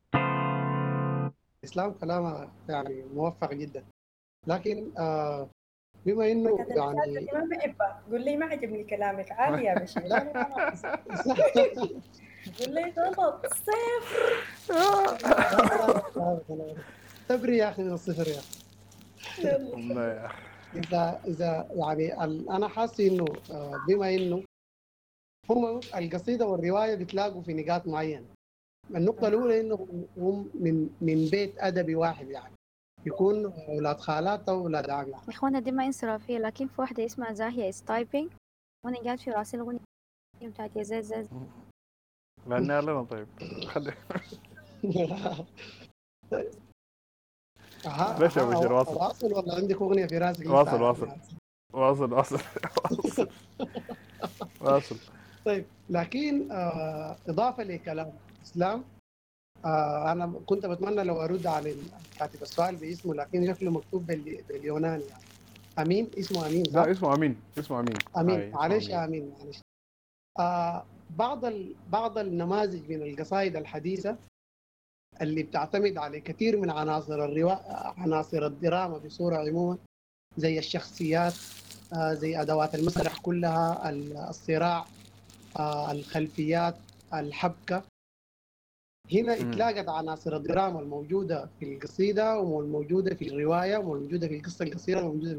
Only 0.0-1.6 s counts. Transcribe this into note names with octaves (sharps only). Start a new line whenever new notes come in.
C#3 F3 A3 B3 F4 C5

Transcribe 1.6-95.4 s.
إسلام كلامه يعني موفق جدا. لكن آه بما إنه يعني ما بحبها قول لي ما عجبني كلامك. عادي يا بشير. لا لا لا قول لي غلط. صفر. تبري يا أخي من الصفر يا أخي. إذا إذا يعني أنا حاسس إنه آه، بما إنه هم القصيدة والرواية بتلاقوا في نقاط معينة. النقطة الأولى إنه هم من من بيت ادبي واحد يعني. يكون أولاد خالات أو أولاد عم يا اخوانا دي ما انصرافية لكن في واحدة اسمها زاهية is typing وأنا قاعد في راسي الاغنية بتاعت يا زاز زاز. غنيها لنا طيب. خلي ها- ليش يا بشير؟ واصل. واصل ولا عندك أغنية في راسك. واصل. واصل واصل. واصل. واصل. طيب لكن آه إضافة لكلام اسلام آه أنا كنت بتمنى لو أرد على كاتب السؤال باسمه لكن شكله مكتوب بال- باليوناني يعني. أمين؟ اسمه أمين صح؟ لا اسمه أمين اسمه أمين. أمين. معلش يا أمين معلش. آه بعض ال... بعض النماذج من القصائد الحديثة اللي بتعتمد على كثير من عناصر الروا... عناصر الدراما بصورة عموما زي الشخصيات آه زي أدوات المسرح كلها ال- الصراع الخلفيات الحبكة هنا. اتلاقت عناصر الدراما الموجودة في القصيدة والموجودة في الرواية والموجودة في القصة القصيرة والموجودة في